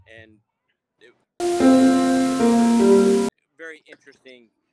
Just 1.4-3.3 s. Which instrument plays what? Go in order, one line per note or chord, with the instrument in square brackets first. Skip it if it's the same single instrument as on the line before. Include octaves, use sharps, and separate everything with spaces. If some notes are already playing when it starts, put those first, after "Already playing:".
Already playing: [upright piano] F4
C4
A#3
G3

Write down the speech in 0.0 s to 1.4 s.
And it,